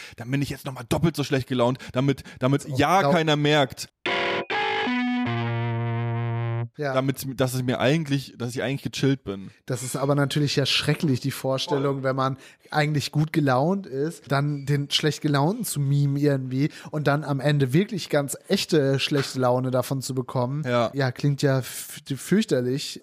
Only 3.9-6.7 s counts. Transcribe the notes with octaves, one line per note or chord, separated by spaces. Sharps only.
F4 G4 B4 C#5 F5
G4 A4 F#5 G#5
B3
A#2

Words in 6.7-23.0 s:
Ja. damit, dass es mir eigentlich, dass ich eigentlich gechillt bin. Das ist aber natürlich ja schrecklich, die Vorstellung, wenn man eigentlich gut gelaunt ist, dann den schlecht gelaunten zu mimen irgendwie und dann am Ende wirklich ganz echte schlechte Laune davon zu bekommen. Ja. ja klingt ja fürchterlich.